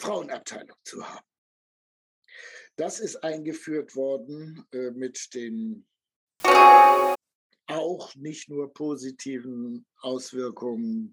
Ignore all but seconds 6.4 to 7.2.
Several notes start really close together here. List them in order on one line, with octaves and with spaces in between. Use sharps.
F#4 C#4 C4 G#4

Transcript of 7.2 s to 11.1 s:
auch nicht nur positiven Auswirkungen,